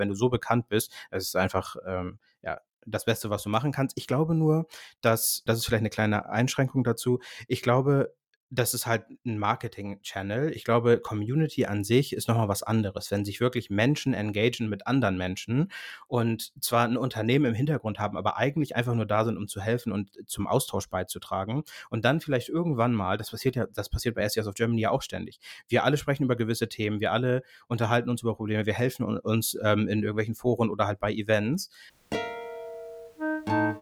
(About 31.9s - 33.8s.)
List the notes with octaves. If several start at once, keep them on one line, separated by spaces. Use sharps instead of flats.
A#4 E5 F5
D#4
A2 D#4 A5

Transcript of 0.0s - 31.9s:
wenn du so bekannt bist, das ist einfach, ähm, ja, das Beste, was du machen kannst. Ich glaube nur, dass, das ist vielleicht eine kleine Einschränkung dazu. Ich glaube, das ist halt ein Marketing-Channel. Ich glaube, Community an sich ist nochmal was anderes, wenn sich wirklich Menschen engagieren mit anderen Menschen und zwar ein Unternehmen im Hintergrund haben, aber eigentlich einfach nur da sind, um zu helfen und zum Austausch beizutragen und dann vielleicht irgendwann mal, das passiert ja, das passiert bei SES of Germany ja auch ständig. Wir alle sprechen über gewisse Themen, wir alle unterhalten uns über Probleme, wir helfen uns ähm, in irgendwelchen Foren oder halt bei Events,